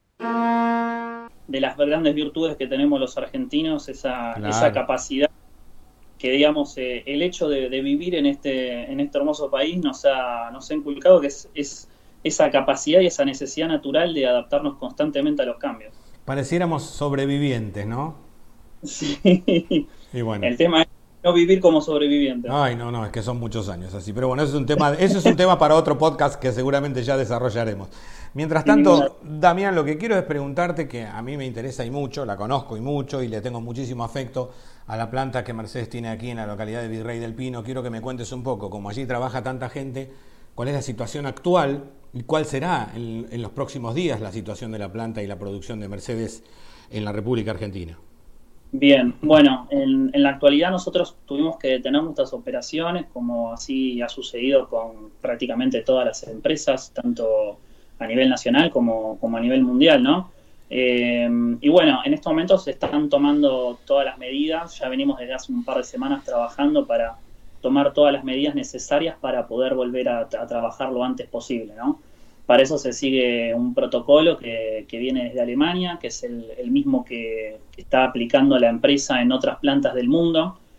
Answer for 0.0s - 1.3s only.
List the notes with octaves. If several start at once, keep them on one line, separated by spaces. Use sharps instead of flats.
A#3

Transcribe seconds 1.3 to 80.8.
de las grandes virtudes que tenemos los argentinos, esa, esa capacidad que digamos eh, el hecho de, vivir en este en este hermoso país nos ha nos ha inculcado que es, es, esa capacidad y esa necesidad natural de adaptarnos constantemente a los cambios. Pareciéramos sobrevivientes, ¿no? Sí. Y bueno. El tema es no vivir como sobreviviente. Ay, no, no, es que son muchos años así. Pero bueno, eso es un tema, eso es un tema para otro podcast que seguramente ya desarrollaremos. Mientras tanto, Damián, lo que quiero es preguntarte, que a mí me interesa y mucho, la conozco y mucho, y le tengo muchísimo afecto a la planta que Mercedes tiene aquí en la localidad de Virrey del Pino. Quiero que me cuentes un poco, como allí trabaja tanta gente, cuál es la situación actual y cuál será en los próximos días la situación de la planta y la producción de Mercedes en la República Argentina. Bien, bueno, en, la actualidad nosotros tuvimos que detener nuestras operaciones, como así ha sucedido con prácticamente todas las empresas, tanto a nivel nacional como, a nivel mundial, ¿no? Eh, y bueno, en estos momentos se están tomando todas las medidas, ya venimos desde hace un par de semanas trabajando para tomar todas las medidas necesarias para poder volver a, a trabajar lo antes posible, ¿no? Para eso se sigue un protocolo que, viene desde Alemania, que es el, mismo que, está aplicando la empresa en otras plantas del mundo,